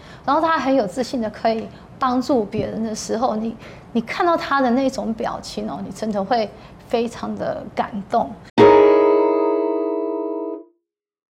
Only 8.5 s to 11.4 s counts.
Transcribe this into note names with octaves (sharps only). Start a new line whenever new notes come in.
D#4 E4 G#4 A#4 C#5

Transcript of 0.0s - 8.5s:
然后他很有自信的可以帮助别人的时候，你你看到他的那种表情哦，你真的会非常的感动，